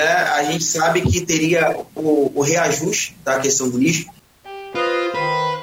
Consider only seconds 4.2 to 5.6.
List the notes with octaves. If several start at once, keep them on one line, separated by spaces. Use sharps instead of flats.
G4
F4 B4 C5 D#5 F5
D#3 B4 B5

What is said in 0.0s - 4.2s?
A gente sabe que teria o, o reajuste da questão do lixo.